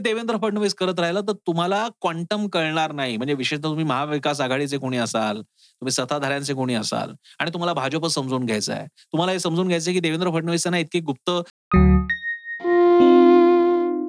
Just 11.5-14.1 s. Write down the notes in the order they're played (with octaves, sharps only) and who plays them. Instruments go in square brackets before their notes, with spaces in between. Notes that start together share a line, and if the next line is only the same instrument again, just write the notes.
[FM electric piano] D2 F#3 D#6
A#6
[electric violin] F4
[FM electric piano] C4 D#4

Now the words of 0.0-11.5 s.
देवेंद्र फडणवीस करत राहिला तर तुम्हाला क्वांटम कळणार नाही. म्हणजे विशेषतः तुम्ही महाविकास आघाडीचे कोणी असाल तुम्ही सत्ताधाऱ्यांचे कोणी असाल आणि तुम्हाला भाजप समजून घ्यायचं आहे. तुम्हाला हे समजून घ्यायचं की देवेंद्र फडणवीसांना इतकी गुप्त